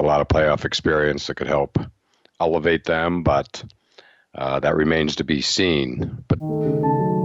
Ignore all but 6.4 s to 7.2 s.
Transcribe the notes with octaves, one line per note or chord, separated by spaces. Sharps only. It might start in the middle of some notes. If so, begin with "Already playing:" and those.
Already playing: D#3
A3
C#3
C#3 A5
F#3